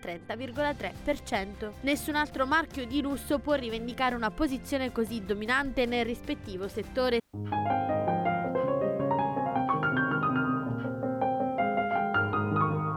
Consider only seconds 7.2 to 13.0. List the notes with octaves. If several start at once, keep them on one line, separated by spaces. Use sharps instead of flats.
G#2
G#2 G#5
F5
C4 G5
G#2 D#5
F3 G5
F3 F5
C4
C5
C#3 C#5
G3 D#5
C#3 C#5
A#5
C#3 G#5
C4 G#5
F5
C3 G5
D#3 C#6
F6
C3 G6
D#3 F6
D#6
C3
F6
C3
A#2
C4
C4
C4 G5
C4
G#3 F5
G#3 F5
F5
G#3 G5
G#2 F6
G#2 D#6
D#3 D#6
C#6
D#3